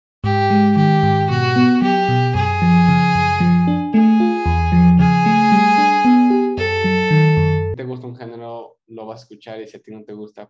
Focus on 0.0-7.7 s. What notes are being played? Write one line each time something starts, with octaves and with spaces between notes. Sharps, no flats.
G#2 G4
G#3
D#3 G4
G#2
B2 F#4
B3
F#3 G4
B2
F#2 G#4
F3
C#3
F#2
F3
D4
A3 G#4
F4
E2
F3
C#3 G#4
A3
G3
D4
B3
G4
F#2 A4
F#3
D#3
F#2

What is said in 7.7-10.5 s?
te gusta un género, lo vas a escuchar y si a ti no te gusta,